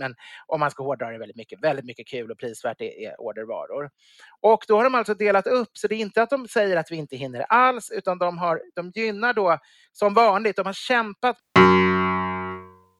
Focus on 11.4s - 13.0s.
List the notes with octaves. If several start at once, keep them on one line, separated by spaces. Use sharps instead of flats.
F#2